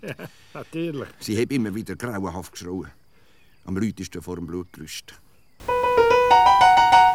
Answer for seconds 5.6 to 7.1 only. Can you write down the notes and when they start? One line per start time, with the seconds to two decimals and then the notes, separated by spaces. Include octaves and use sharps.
5.68 B4
5.83 B4
5.97 A#4
6.10 B4
6.30 F#5 A#5
6.46 G5 B5
6.61 F#5 A#5
6.77 F#5 A#5
6.92 F#5 A#5